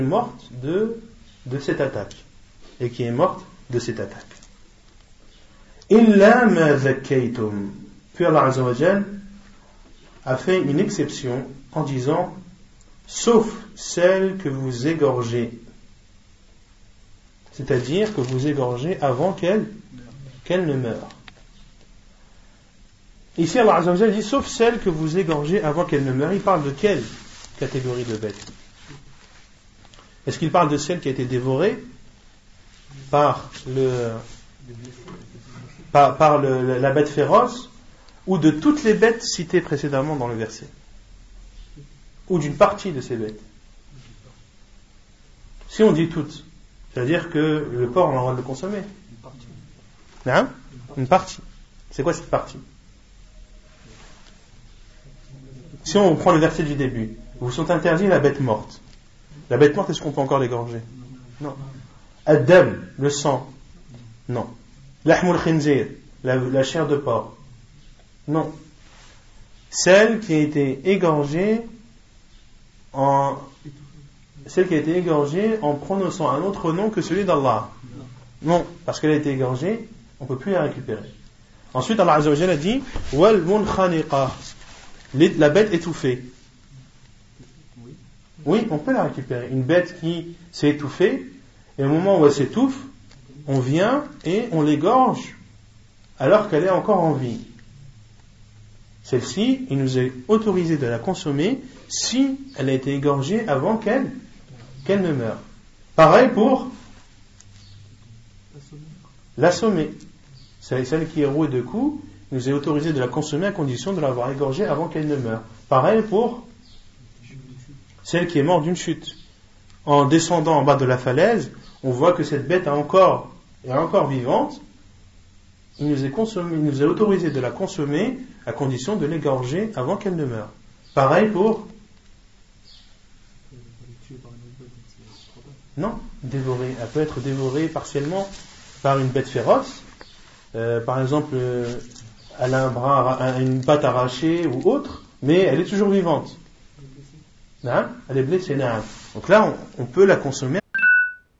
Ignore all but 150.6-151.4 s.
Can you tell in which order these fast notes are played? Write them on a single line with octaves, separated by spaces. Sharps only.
G6 E7 F#6